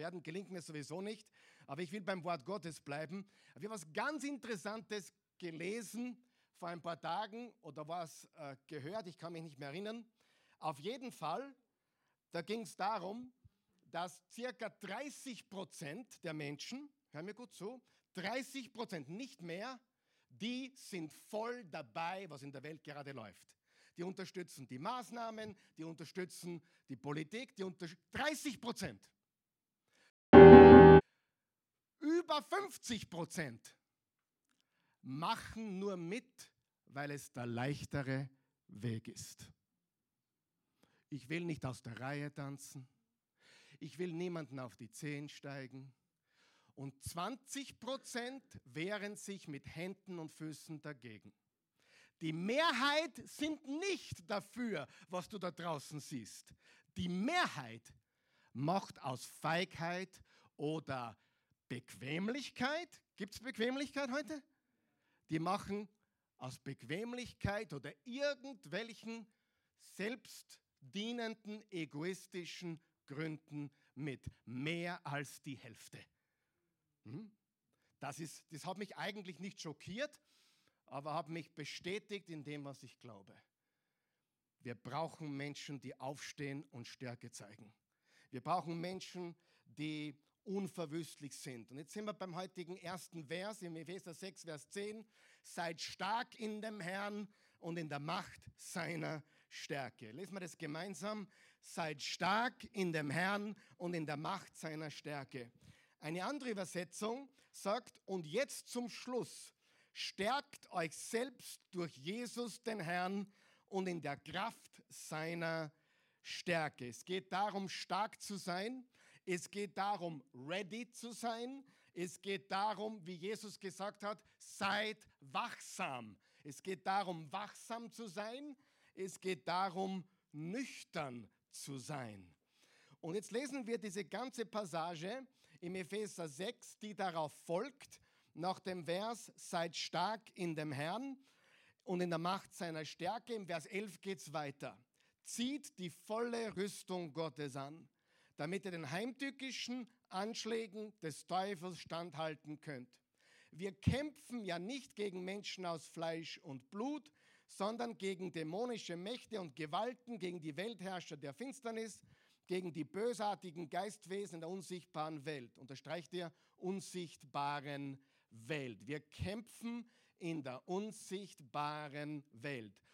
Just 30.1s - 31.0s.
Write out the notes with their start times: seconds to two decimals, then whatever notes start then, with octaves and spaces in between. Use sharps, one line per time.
30.33 E2 D4 G4
30.52 E2
30.72 E2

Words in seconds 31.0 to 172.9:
Über 50 Prozent machen nur mit, weil es der leichtere Weg ist. Ich will nicht aus der Reihe tanzen. Ich will niemanden auf die Zehen steigen. Und 20 Prozent wehren sich mit Händen und Füßen dagegen. Die Mehrheit sind nicht dafür, was du da draußen siehst. Die Mehrheit macht aus Feigheit oder Bequemlichkeit, gibt es Bequemlichkeit heute? Die machen aus Bequemlichkeit oder irgendwelchen selbstdienenden, egoistischen Gründen mit. Mehr als die Hälfte. Hm? Das, ist, das hat mich eigentlich nicht schockiert, aber hat mich bestätigt in dem, was ich glaube. Wir brauchen Menschen, die aufstehen und Stärke zeigen. Wir brauchen Menschen, die unverwüstlich sind. Und jetzt sind wir beim heutigen ersten Vers, im Epheser 6, Vers 10. Seid stark in dem Herrn und in der Macht seiner Stärke. Lesen wir das gemeinsam. Seid stark in dem Herrn und in der Macht seiner Stärke. Eine andere Übersetzung sagt, und jetzt zum Schluss, stärkt euch selbst durch Jesus den Herrn und in der Kraft seiner Stärke. Es geht darum, stark zu sein. Es geht darum, ready zu sein. Es geht darum, wie Jesus gesagt hat, seid wachsam. Es geht darum, wachsam zu sein. Es geht darum, nüchtern zu sein. Und jetzt lesen wir diese ganze Passage im Epheser 6, die darauf folgt, nach dem Vers, seid stark in dem Herrn und in der Macht seiner Stärke. Im Vers 11 geht es weiter. Zieht die volle Rüstung Gottes an, damit ihr den heimtückischen Anschlägen des Teufels standhalten könnt. Wir kämpfen ja nicht gegen Menschen aus Fleisch und Blut, sondern gegen dämonische Mächte und Gewalten, gegen die Weltherrscher der Finsternis, gegen die bösartigen Geistwesen der unsichtbaren Welt. Unterstreicht ihr unsichtbaren Welt. Wir kämpfen in der unsichtbaren Welt.